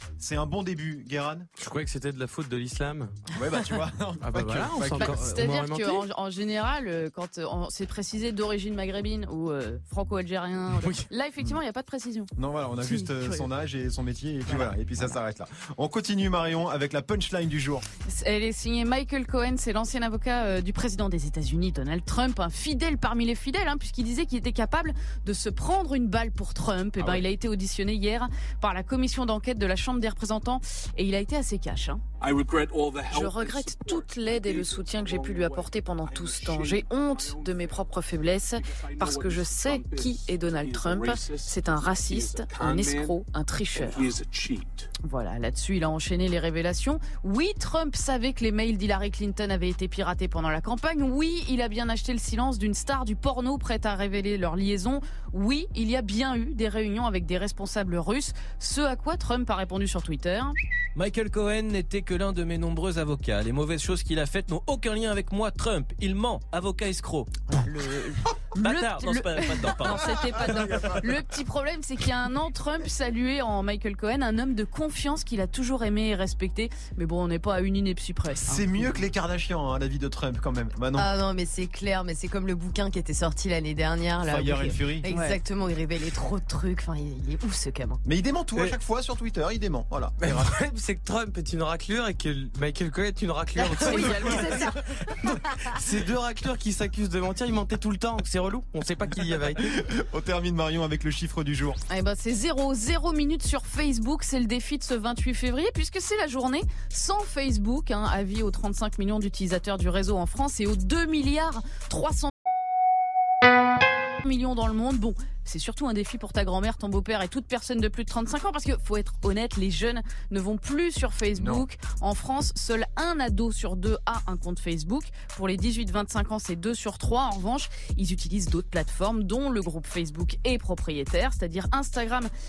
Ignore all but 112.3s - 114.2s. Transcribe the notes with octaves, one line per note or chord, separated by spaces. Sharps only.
F#5
B3 B4
C5 G#5